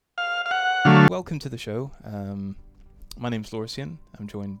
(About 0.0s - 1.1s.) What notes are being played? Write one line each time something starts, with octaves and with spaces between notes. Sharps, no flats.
F5
F5
F#5
D3 F#3 A3 F5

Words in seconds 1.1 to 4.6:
Welcome to the show. Um, my name's Lorsian. I'm joined